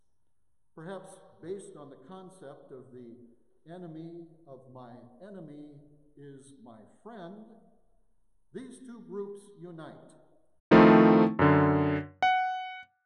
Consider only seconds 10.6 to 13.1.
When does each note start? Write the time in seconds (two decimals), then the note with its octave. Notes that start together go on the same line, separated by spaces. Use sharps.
10.71 D#3 F3 A3 C4 D#4 E4
11.39 F#2 D3
12.22 F#5